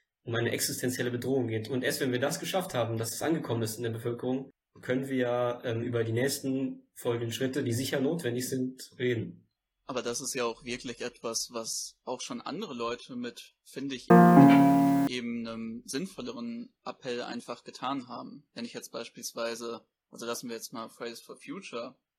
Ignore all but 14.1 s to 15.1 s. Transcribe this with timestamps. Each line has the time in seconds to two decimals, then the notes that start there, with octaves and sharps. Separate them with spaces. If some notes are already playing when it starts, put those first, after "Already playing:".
Already playing: F3 A#3
14.37 C#3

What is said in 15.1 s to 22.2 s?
eben einem sinnvolleren Appell einfach getan haben. Wenn ich jetzt beispielsweise, also lassen wir jetzt mal Fridays for Future